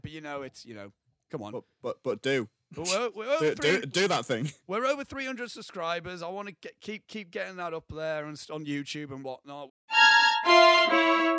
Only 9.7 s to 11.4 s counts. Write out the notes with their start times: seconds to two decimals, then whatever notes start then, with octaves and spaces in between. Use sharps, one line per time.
9.94 A5 A#5 F6 G#6
10.45 F4 E5 F5 C6
10.88 E4 C#5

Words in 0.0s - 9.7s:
but you know, it's you know, come on. But but but do we're, we're, over do, do, do that thing. we're over 300 subscribers. I want to get, keep keep getting that up there and on YouTube and whatnot.